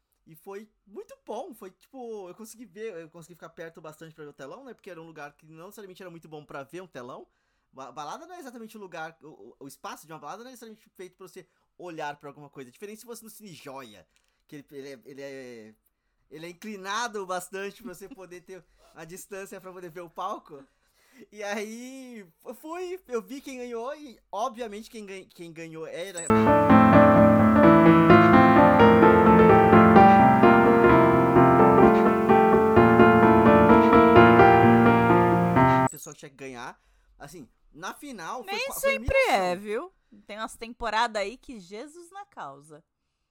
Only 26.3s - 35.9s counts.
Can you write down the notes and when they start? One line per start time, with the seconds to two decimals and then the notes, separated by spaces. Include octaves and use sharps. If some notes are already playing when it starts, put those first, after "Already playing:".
Already playing: A2 A4
26.46 A3 D4
26.69 A2 C4
26.92 A2 D4
27.16 A2 D4
27.39 A2
27.56 D4
27.63 E3 E4
27.86 E3
28.09 A2 F4
28.33 A2 C4
28.56 F3 D4
28.79 A2 A#4
29.02 F3 A4
29.26 A3 A4
29.39 A4
29.49 A2 G4
29.73 A2 F4
29.96 G3 G4
30.19 C3
30.43 A#3 F4
30.66 A#3
30.84 F4
30.89 C3 E4
31.13 C3
31.36 C3 F4
31.59 G3 A4
31.78 G4
31.82 A3 F4
32.05 A3 A4
32.29 A3 G4
32.53 A3 G4
32.76 A#2 F4
32.99 A3 F4
33.23 A3 E4
33.46 A3 D4
33.69 A#3 E4
33.93 A#3 E4
34.16 A#2 F4
34.39 A#3 G4
34.63 A#2
34.86 A#3
35.10 F3
35.32 F3
35.56 C3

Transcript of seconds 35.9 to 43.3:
pessoa que tinha que ganhar. Assim, na final. Nem foi sempre é, viu? Tem umas temporadas aí que Jesus na causa.